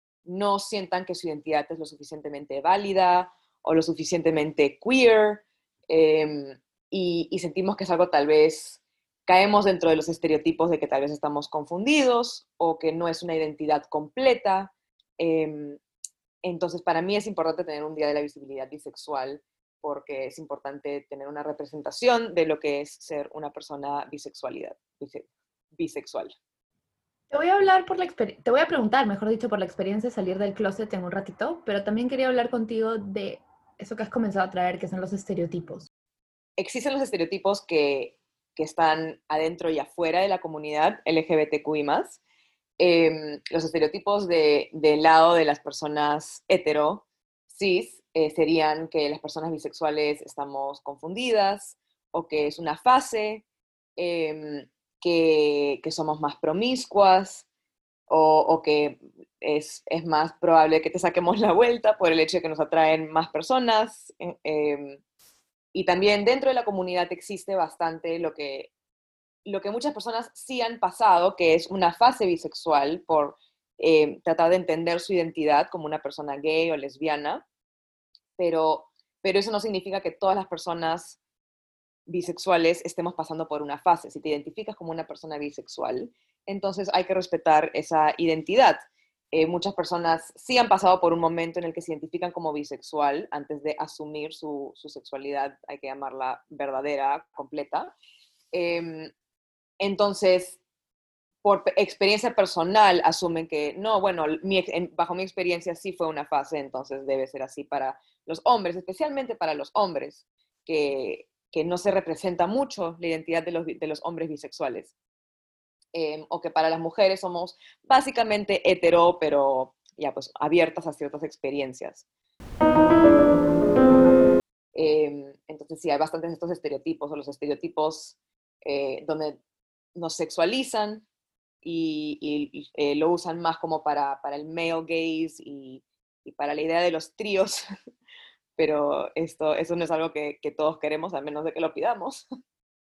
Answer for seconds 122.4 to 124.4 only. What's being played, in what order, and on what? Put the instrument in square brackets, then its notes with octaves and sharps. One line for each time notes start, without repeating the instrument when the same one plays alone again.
[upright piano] B3 [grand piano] D#4
[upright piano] F3 [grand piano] D#4
[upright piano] F3 [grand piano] E4
[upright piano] G#3 [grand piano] D4
[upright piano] B3 [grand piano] D4
[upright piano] F3
F3
G#3
[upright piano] B3 [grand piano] C4
[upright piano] F3
F3
G#3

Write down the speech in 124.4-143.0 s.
Em, entonces sí, hay bastantes estos estereotipos, o los estereotipos eh, donde nos sexualizan y, eh, lo usan más como para, para el male gaze y, para la idea de los tríos, pero esto, eso no es algo que, que todos queremos, a menos de que lo pidamos.